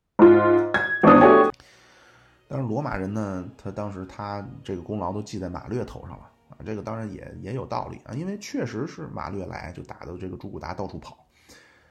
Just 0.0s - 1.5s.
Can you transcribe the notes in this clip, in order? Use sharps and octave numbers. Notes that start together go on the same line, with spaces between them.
G#2 F4
G#6
G#1 E2 B3 D4 D#6
A3 D4 F#4 G4 C#5 G#5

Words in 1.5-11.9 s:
但是罗马人呢，他当时他这个功劳都记在马略头上了啊，这个当然也也有道理啊，因为确实是马略来就打的这个朱古达到处跑。